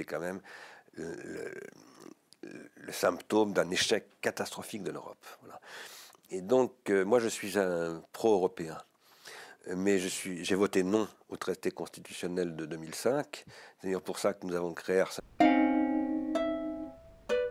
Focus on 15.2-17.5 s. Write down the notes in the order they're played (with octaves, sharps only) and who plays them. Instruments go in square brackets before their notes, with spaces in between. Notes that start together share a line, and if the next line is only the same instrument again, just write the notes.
[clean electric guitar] C4 C#4 [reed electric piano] D#4 [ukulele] F5
[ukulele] E5
B4 D5